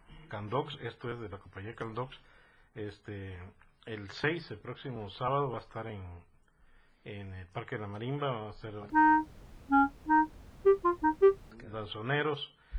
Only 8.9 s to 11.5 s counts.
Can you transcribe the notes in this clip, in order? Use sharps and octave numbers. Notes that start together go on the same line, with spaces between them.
D#4
C#4
D#4
G4
F4
D#4
G4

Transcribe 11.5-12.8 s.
danzoneros,